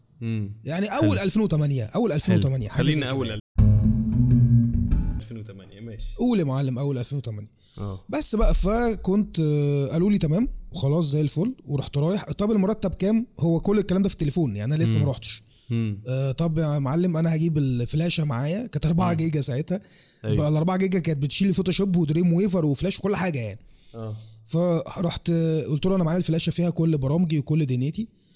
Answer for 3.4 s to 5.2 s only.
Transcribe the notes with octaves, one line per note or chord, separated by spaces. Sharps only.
G#2 B2
A3
A#1 B2
A#2
F#2
E2 D4